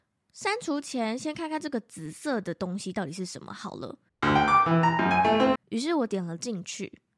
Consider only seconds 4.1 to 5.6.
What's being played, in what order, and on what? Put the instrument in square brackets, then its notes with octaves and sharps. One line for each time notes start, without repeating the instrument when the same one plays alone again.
[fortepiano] D2
G5
D6
E3
A#5
F#2
G#5
A3
C4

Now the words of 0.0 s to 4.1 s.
删除前先看看这个紫色的东西到底是什么好了。